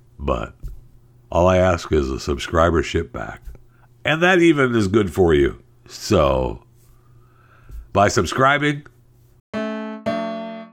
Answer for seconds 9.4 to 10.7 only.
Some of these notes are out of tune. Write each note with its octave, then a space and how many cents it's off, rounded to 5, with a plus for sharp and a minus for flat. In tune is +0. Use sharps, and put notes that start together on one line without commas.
A3 -20 C#4 +0
F#3 -45 A3 +35 D4 +0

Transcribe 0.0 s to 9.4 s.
but all I ask is a subscribership back. And that even is good for you. So, by subscribing,